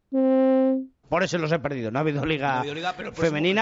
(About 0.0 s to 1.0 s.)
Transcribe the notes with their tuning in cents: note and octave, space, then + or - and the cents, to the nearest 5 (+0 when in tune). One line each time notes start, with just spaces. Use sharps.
C4 +10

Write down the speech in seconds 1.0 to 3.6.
Por eso los he perdido. No ha habido liga, femenina.